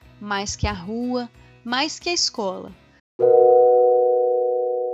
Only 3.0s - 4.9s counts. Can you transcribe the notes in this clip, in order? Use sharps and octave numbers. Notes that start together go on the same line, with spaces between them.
F#4 A#4 B4 D#5 F#5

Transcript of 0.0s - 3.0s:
mais que a rua, mais que a escola,